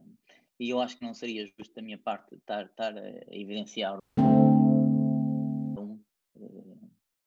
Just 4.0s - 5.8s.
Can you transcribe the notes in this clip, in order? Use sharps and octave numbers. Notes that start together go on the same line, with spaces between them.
D3 A3 C4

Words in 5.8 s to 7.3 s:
um, eh,